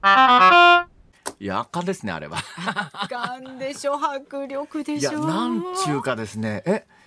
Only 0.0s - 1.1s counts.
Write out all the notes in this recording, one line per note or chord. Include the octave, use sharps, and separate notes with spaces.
G3
C4
B3
F#3
F4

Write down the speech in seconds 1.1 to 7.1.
いや、赤ですね、あれは。ガンでしょ、迫力でいや、しょ。なんちゅうかですね、え、